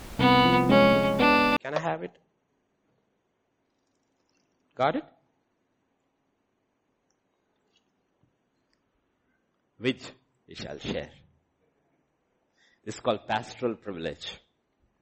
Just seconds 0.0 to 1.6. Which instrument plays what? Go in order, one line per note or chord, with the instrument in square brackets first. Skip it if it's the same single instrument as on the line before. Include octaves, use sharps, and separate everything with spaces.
[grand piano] C2 [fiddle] B3
[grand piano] F3
[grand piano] G#3 [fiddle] C#4
[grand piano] G#3
[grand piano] B3 [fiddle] D4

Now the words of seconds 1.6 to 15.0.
Can I have it? Got it? Which we shall share. This is called pastoral privilege.